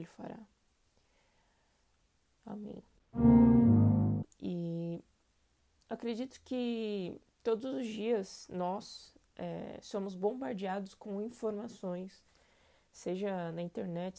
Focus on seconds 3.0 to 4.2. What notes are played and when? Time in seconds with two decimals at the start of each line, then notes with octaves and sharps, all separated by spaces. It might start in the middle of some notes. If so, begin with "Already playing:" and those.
3.16 D2 C3 A#3
3.63 G#1 G#2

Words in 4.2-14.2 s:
E acredito que todos os dias nós é, somos bombardeados com informações, seja na internet,